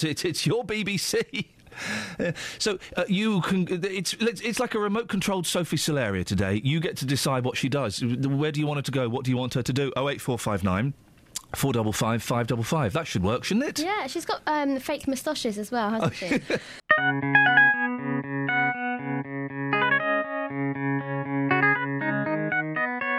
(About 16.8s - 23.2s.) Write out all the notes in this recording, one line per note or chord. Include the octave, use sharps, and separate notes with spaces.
D#5
C#3 F#5
C#3
G#5
B3 F#5
G#5
B3
C#3
C#3
B3 F#5
B3
C#3
C#3
C#3
G#3 G#4
B4
C#5
C#4 D#5
C#4
C#3
C#3
C#4
C#3
C#3 F#4
G#4
C#3 B4
G#3 D#4
D#3 D#4
D#3 F#5
B3 D#5
B3 C#5